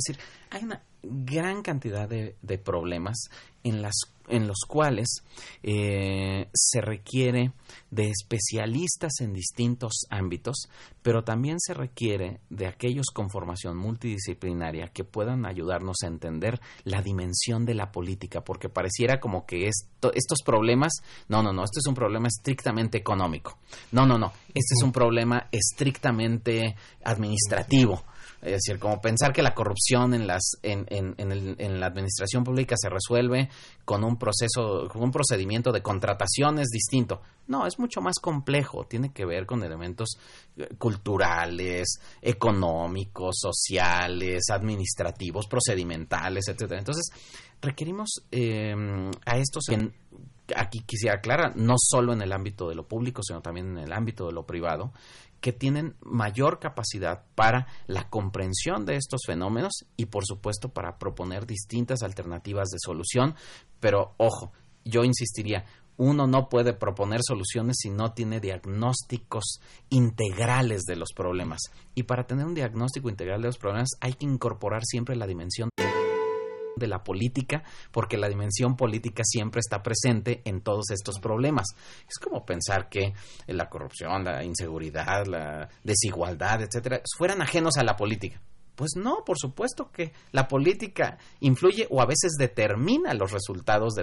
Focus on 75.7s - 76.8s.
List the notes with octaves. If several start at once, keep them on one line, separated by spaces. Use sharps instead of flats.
A4 B4